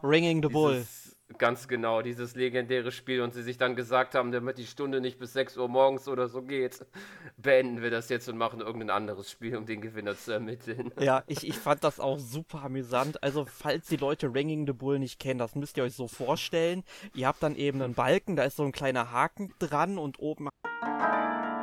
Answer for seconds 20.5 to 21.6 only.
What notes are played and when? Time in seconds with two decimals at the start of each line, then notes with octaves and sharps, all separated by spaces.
20.64 A#4
20.82 D3 A#3
20.99 D3 G#3 D#4 E4
21.13 D5
21.43 A#4